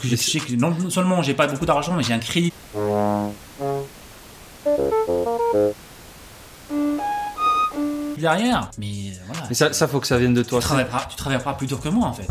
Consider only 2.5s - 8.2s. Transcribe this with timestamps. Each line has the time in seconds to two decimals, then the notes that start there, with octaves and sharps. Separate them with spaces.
2.74 G#2
3.60 C#3
4.66 D4
4.78 C#2
4.91 A4
5.08 F2
5.26 A#3
5.39 A#4
5.53 G#2
6.70 D4
7.02 G#5
7.38 D#6
7.75 D4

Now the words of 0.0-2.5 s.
Que je sais que non non seulement j'ai pas beaucoup d'argent, mais j'ai un crédit